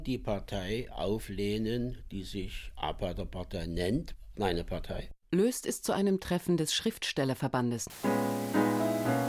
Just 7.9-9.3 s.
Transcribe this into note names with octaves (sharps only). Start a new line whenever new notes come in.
A#2 G#3 B3 C#4
A#2 G#3 B3 D#4
E4
B2 A#3 C#4